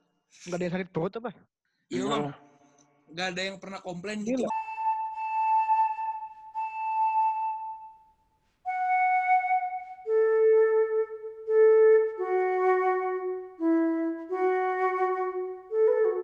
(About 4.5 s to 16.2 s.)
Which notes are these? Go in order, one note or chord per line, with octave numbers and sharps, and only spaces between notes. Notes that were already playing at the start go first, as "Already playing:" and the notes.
Already playing: A5
A5
A5
F#5
A4
A4
F#4
E4
F#4
A4
B4
A4
F#4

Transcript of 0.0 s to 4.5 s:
Nggak ada yang sakit perut apa? Iya, enggak Bang. Nggak ada yang pernah komplain gitu, Gila.